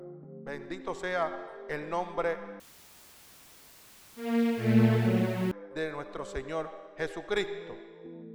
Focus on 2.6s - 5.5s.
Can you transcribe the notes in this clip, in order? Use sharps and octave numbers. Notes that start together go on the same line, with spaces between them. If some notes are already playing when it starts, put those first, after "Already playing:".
A#3
A#2 A3
F#3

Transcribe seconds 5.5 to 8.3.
de nuestro Señor Jesucristo.